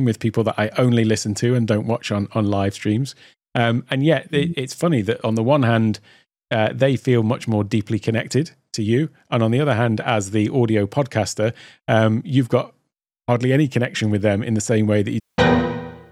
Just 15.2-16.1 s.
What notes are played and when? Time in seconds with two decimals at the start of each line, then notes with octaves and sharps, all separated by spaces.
15.38 E2 A#2 B4 G5 A#6